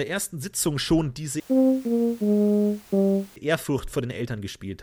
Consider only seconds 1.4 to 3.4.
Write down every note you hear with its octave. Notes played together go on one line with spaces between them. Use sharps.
C4
A#3
G#3
G3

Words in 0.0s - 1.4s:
der ersten Sitzung schon diese